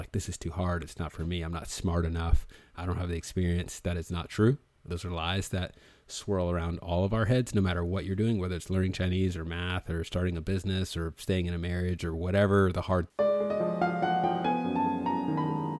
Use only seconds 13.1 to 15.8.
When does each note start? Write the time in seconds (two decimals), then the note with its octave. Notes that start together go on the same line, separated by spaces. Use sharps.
13.19 G#3 D5
13.40 G#3
13.50 D#5
13.60 F3
13.81 F3 F5
14.02 F3 F#5
14.23 F3 G5
14.44 B3 G#5
14.64 F#2
14.76 A5
14.85 G#3
15.06 F#2 A#5
15.28 D#3
15.37 B5
15.49 G#3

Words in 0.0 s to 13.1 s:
like, this is too hard. It's not for me. I'm not smart enough. I don't have the experience. That is not true. Those are lies that swirl around all of our heads, no matter what you're doing, whether it's learning Chinese or math or starting a business or staying in a marriage or whatever the hard